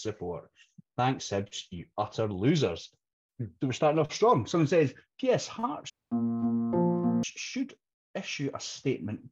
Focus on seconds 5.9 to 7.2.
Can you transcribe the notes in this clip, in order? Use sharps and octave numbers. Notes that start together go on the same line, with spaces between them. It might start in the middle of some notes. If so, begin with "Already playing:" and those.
A#2
A#2
F3
A#2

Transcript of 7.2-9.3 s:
should issue a statement